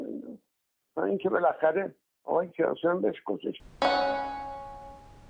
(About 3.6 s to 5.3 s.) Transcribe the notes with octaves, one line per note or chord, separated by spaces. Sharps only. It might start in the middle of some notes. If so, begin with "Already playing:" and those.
C#4 F#5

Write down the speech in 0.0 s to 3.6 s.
اینا. تا اینکه بالاخره آقای کیاسم بهش گفتش